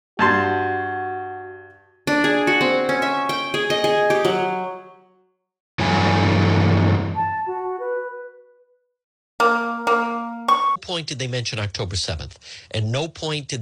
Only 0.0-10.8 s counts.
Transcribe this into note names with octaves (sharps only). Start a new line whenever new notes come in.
G2 F#4 A5 C6
D4
G#4
F#4
C4
C#4
E5
G5
G#4
D#5
G#4
G4
F#3
G2 E3 F#3 A3 G#5
A5
F#4
B4
A#3
A#3
C#6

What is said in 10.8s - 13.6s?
point did they mention October 7th. At no point did